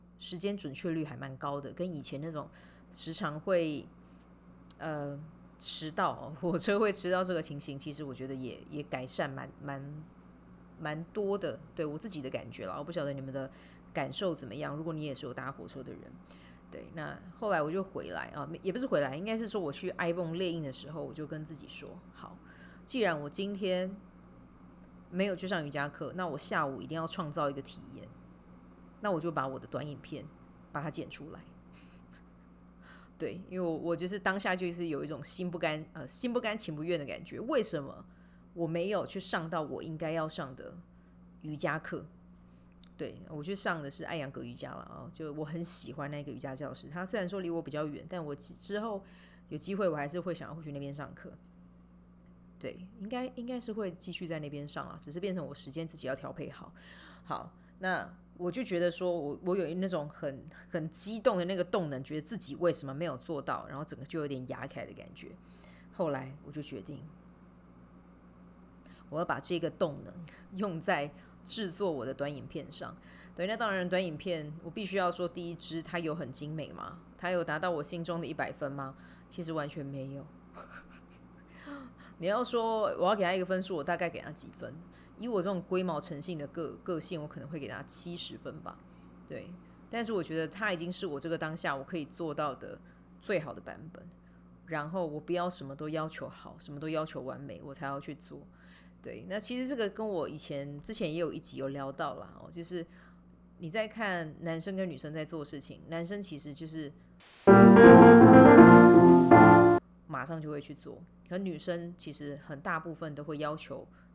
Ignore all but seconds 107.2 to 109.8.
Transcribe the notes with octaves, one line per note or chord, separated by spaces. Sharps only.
A#2 G3
A#3
A2 F3 C4
A#3
A2 F3 C4
C4
A#3 D4
A#2 F3 D4 F4
C3 F3
A2 F3 D4 F4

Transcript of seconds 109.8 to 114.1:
马上就会去做，可女生其实很大部分都会要求。